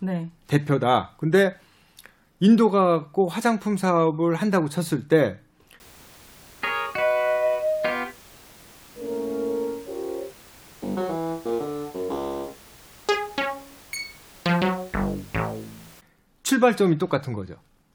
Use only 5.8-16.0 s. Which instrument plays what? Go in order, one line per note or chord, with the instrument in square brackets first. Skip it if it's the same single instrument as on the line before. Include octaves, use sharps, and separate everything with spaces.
[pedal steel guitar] G#4 A#4 C#5 [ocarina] D#6
[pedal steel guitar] F#4 B4 [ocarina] D#5
[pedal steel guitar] B3 F4 G4
[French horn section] A2 A3 A#3 C#4 A#4
C#4 F4 G4 A#4 C5 C#5
[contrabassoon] G1
F#3
E3
A#2
D3
F#2
C#2
[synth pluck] G#4
C#4
C#7
F3
F#3
G1
A1